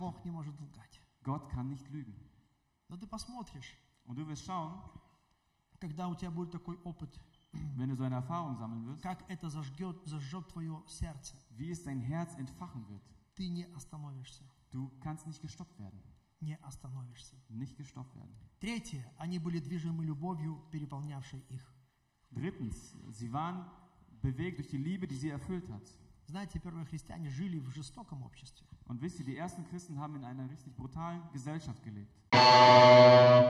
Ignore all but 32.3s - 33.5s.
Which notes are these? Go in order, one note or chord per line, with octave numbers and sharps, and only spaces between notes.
B2 A5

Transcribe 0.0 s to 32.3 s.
Бог не может лгать. Gott kann nicht lügen. Но ты посмотришь, Und du wirst schauen, когда у тебя будет такой опыт, wenn du so eine Erfahrung sammeln wirst, как это зажгет, зажжет твое сердце. wie es dein Herz entfachen wird. Ты не остановишься. Du kannst nicht gestoppt werden. Не остановишься. Nicht gestoppt werden. Третье. Они были движимы любовью, переполнявшей их. Drittens, sie waren bewegt durch die Liebe, die sie erfüllt hat. Знаете, первые христиане жили в жестоком обществе. Und wisst ihr, die ersten Christen haben in einer richtig brutalen Gesellschaft gelebt.